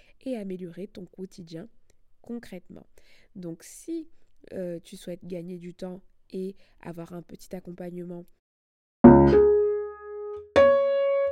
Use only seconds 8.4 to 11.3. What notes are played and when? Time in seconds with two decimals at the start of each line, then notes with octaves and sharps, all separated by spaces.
9.04 C#2
9.32 G#4
10.56 C#5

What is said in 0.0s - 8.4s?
et améliorer ton quotidien concrètement. Donc si euh, tu souhaites gagner du temps et avoir un petit accompagnement